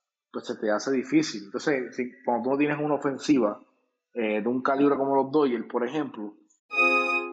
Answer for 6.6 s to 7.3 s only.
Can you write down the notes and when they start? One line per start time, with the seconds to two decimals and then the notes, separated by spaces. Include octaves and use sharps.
6.73 C4 F4 G#4 D#6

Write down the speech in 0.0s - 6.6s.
pues se te hace difícil. Entonces, si, cuando tú no tienes una ofensiva eh, de un calibre como los Dodgers, por ejemplo,